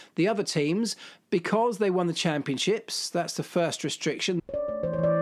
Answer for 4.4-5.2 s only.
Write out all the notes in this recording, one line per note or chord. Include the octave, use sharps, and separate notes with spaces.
C#5
C#4 D5
A3 C#5
E3 C5
C#5
E3 D5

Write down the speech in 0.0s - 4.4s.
the other teams because they won the championships. That's the first restriction.